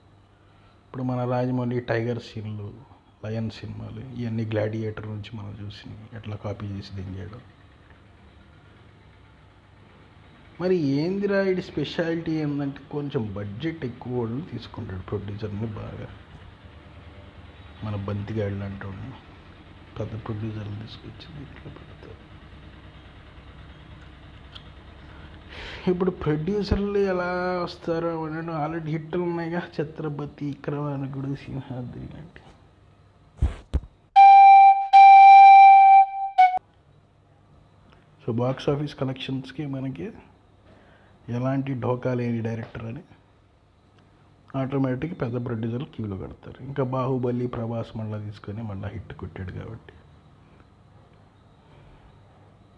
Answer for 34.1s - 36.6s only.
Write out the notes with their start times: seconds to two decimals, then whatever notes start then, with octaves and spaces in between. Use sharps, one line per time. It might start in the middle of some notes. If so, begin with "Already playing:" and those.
34.16 G5
34.93 G5
36.38 F#5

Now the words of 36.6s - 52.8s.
సో బాక్స్ ఆఫీస్ కలెక్షన్స్కి మనకి ఎలాంటి ఢోకా లేని డైరెక్టర్ అని ఆటోమేటిక్ పెద్ద ప్రొడ్యూసర్లు క్యూలో కడతారు. ఇంకా బాహుబలి ప్రభాస్ మళ్ళీ తీసుకొని మళ్ళీ హిట్ కొట్టాడు కాబట్టి.